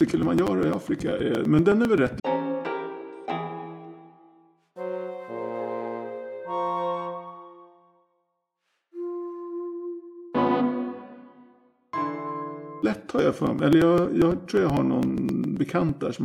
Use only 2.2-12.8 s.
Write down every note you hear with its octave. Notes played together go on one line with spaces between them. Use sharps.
E3 C#4 G4 C5 A#5
E4 G4 A#4
E3 E4 G#4 G5
F#3 C5
A#2 G#4
F3 A#5 C#6
F4
G#1 B3 C#4 F4 B5
D3 E3 E4 C6